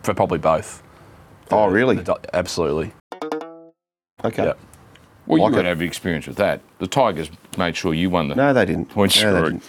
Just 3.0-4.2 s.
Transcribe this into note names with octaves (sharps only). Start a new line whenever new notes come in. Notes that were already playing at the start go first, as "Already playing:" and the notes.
F#3
D#3
D#3
E3